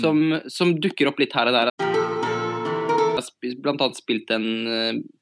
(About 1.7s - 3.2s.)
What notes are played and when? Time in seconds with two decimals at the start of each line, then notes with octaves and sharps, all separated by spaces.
1.79 A#2 F3 G4
1.94 A4
2.23 A#2 F3 A4
2.65 C3 E3
2.89 A#4
2.98 A4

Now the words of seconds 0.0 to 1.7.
som, som dukker opp litt her og der.